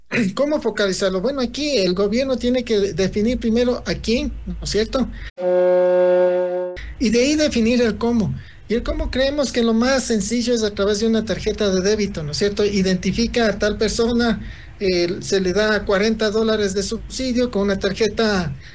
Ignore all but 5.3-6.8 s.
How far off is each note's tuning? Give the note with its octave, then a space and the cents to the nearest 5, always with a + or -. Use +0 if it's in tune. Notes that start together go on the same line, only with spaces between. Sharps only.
F#3 -45